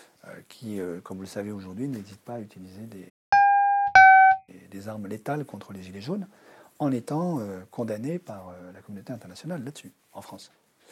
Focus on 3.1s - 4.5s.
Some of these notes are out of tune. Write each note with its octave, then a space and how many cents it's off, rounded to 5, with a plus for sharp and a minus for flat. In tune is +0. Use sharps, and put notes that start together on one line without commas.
G5 +45
G5 -45